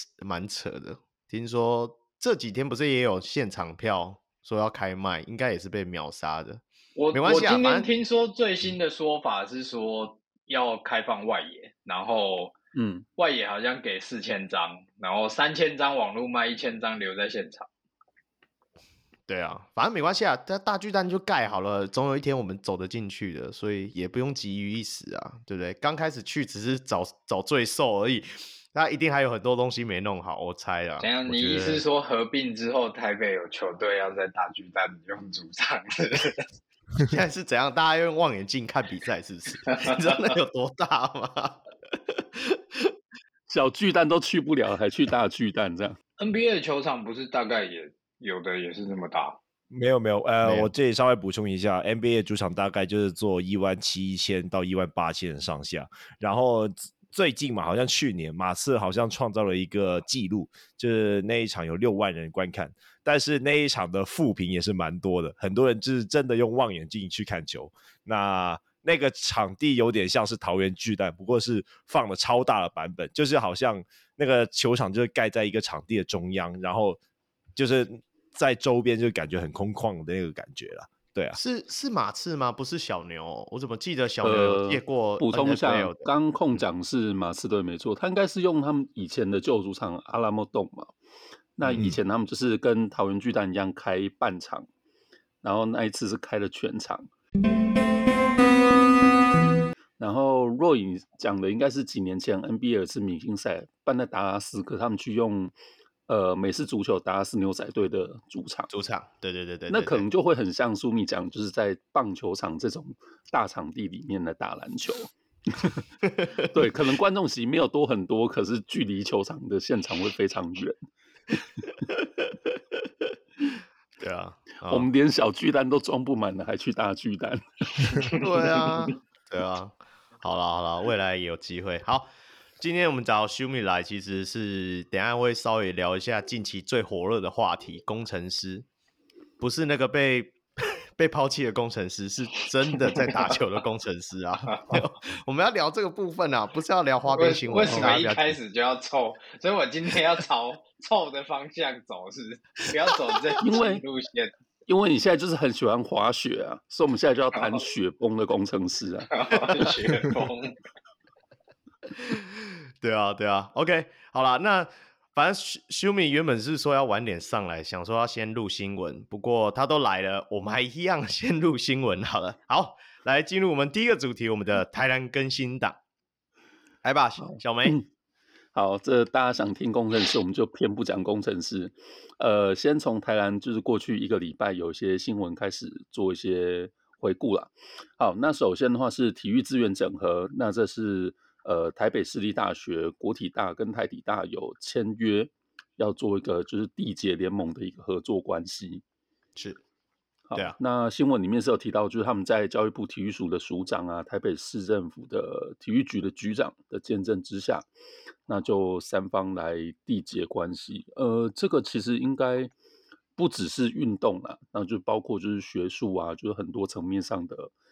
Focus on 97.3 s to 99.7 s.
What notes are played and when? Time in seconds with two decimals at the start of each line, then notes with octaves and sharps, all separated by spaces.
97.35 G3
97.44 A3 C4
97.76 A3 C4
98.07 B3 C4
98.38 B3 C4
98.71 C4
99.02 C4
99.34 E3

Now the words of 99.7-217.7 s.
然后若隐讲的应该是几年前 NBA 有次明星赛办在达拉斯，可他们去用。呃，美式足球达拉斯牛仔队的主场，主场，对对对对，那可能就会很像苏米讲，就是在棒球场这种大场地里面来打篮球。对，可能观众席没有多很多，可是距离球场的现场会非常远。对啊，我们连小巨蛋都装不满了，还去大巨蛋？对啊，对啊。好了好了，未来也有机会。好。今天我们找修米来，其实是等下会稍微聊一下近期最火热的话题——工程师，不是那个被被抛弃的工程师，是真的在打球的工程师啊！我们要聊这个部分啊，不是要聊花边新闻。为什么一开始就要臭？所以我今天要朝臭的方向走，是不是？不要走这路线。因为你现在就是很喜欢滑雪啊，所以我们现在就要谈雪崩的工程师啊。雪崩。对啊，对啊。OK，好了，那 反正修米原本是说要晚点上来，想说要先录新闻，不过他都来了，我们还一样 先录新闻好了。好，来进入我们第一个主题，我们的台南更新档。来吧，小梅。嗯好，这大家想听工程师，我们就偏不讲工程师。呃，先从台南就是过去一个礼拜有一些新闻开始做一些回顾了。好，那首先的话是体育资源整合，那这是呃台北市立大学、国体大跟台体大有签约，要做一个就是缔结联盟的一个合作关系。是。好，对啊，那新闻里面是有提到，就是他们在教育部体育署的署长啊，台北市政府的体育局的局长的见证之下，那就三方来缔结关系。呃，这个其实应该不只是运动啦，那就包括就是学术啊，就是很多层面上的